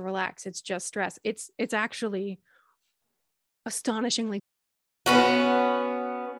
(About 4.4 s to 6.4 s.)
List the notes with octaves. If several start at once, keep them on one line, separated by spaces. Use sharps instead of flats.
B3 C#4 F#4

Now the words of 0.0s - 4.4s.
relax. It's just stress. It's it's actually astonishingly